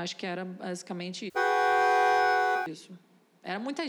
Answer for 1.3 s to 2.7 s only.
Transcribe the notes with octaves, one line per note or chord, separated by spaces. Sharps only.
F#4 G#4 B4 F#5 G5